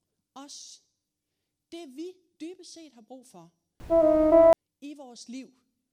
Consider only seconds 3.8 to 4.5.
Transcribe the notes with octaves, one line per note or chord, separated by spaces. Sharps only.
E4
D#4
E4